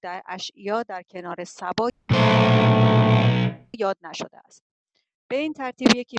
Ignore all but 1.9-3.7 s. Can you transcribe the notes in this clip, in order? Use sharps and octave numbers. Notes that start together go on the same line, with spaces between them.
B1 A#2 A3 C5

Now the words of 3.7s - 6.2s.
یاد نشده است. به این ترتیب یکی